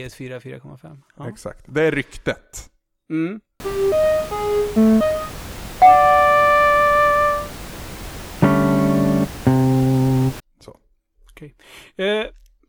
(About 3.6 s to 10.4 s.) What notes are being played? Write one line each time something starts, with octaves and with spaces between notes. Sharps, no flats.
G4
D#5
G#4
A3
D#5
D5 F#5
D3 G3 A3 C#4
C3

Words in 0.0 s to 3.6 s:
PS4 4,5. Ja. Exakt. Det är ryktet. Mm.